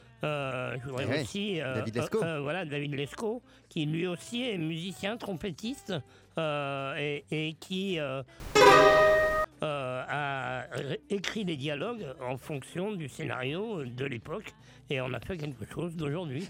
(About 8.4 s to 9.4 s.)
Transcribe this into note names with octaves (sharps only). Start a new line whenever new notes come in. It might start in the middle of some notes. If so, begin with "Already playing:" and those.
G#4
B4
G4
D#5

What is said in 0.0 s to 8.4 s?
Euh, je voudrais Eh aussi euh, David Lescaut. euh, voilà David Lescaut, qui lui aussi est musicien, trompettiste euh, et, et qui euh,